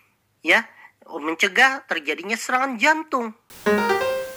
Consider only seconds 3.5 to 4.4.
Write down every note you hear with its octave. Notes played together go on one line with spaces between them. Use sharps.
G#3
A#4
G4
C5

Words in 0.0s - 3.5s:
Ya, mencegah terjadinya serangan jantung,